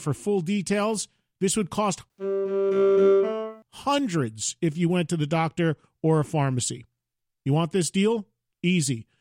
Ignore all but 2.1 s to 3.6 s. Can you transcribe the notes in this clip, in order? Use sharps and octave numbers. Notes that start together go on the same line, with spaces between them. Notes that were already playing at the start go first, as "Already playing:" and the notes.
G3
G3
G3
G3
A3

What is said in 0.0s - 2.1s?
for full details. This would cost